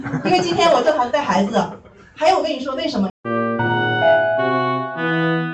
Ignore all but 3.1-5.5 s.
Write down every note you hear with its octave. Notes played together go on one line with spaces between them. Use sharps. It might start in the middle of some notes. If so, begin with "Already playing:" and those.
A#2 G4
G#1 A#2 F#5 A#5
E5 F5 G#5
C3 F#4
E3 B3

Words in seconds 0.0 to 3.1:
因为今天我正好带孩子，还有我跟你说为什么？